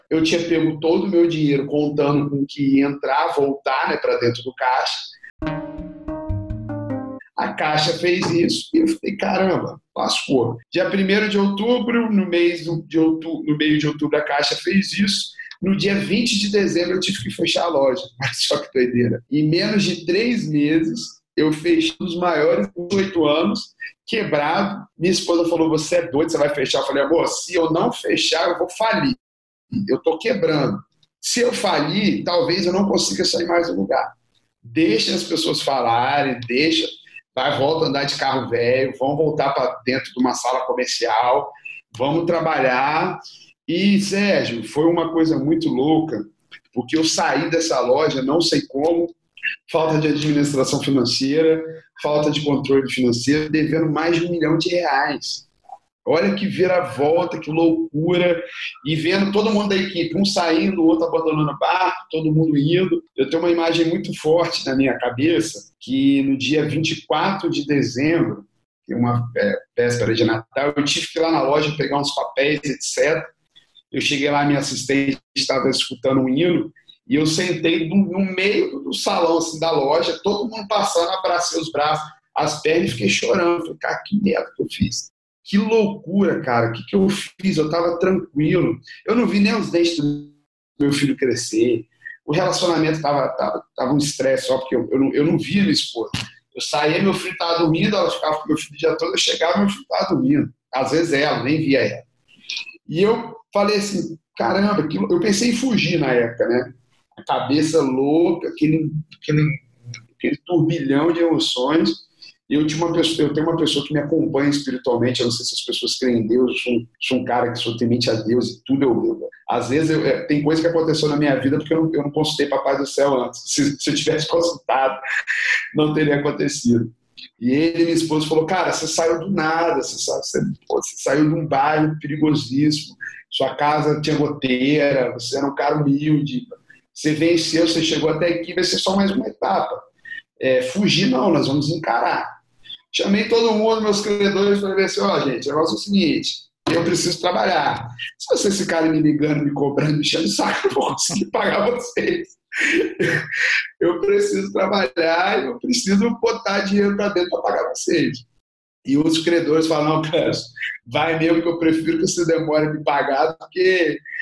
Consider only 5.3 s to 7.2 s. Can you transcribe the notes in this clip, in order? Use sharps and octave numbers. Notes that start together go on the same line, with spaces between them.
D3 D#4
D#3 D4
F3
D3 D#4
G2
A2
D4
C4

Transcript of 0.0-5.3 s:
Eu tinha pego todo o meu dinheiro contando com que ia entrar, voltar né, para dentro do caixa.